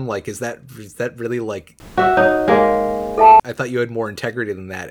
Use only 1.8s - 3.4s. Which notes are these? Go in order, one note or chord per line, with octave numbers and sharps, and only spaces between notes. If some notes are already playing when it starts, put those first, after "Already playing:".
F#4 E5
D#4 C#5
G#3 A#3
A4 E5 A5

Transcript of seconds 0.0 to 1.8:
Like, is that is that really like?